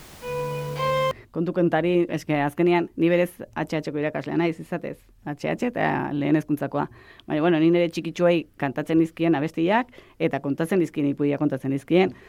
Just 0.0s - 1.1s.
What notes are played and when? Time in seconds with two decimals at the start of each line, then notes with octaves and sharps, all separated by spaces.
0.22 D2 D3 B4
0.75 C5